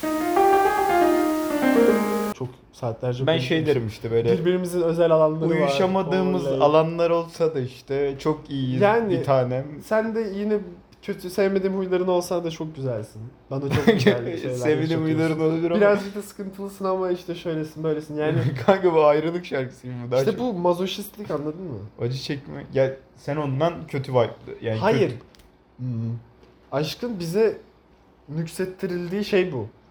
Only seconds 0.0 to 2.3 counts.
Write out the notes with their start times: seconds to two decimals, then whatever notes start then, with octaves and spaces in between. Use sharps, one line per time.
0.03 D#4
0.20 F4
0.36 G4
0.53 G4
0.65 G#4
0.77 G4
0.89 F4
1.01 D#4
1.50 D4
1.62 C4
1.75 A#3
1.88 G#3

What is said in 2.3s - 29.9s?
Çok saatlerce Ben şey derim işte böyle Birbirimizin özel alanları var. uyuşamadığımız Oley. alanlar olsa da işte çok iyiyiz Yani- bir tanem. Sen de yine kötü sevmediğim huyların olsa da çok güzelsin. Bana çok güzel şeyler Sevdiğim yaşatıyorsun. huyların olabilir ama. Birazcık da sıkıntılısın ama işte şöylesin böylesin yani. Kanka bu ayrılık şarkısı bu. Daha işte çok bu mazoşistlik anladın mı? acı çekme. Ya sen ondan kötü vibe. Yani Hayır. kötü- Hmm. Aşkın bize nüksettirildiği şey bu.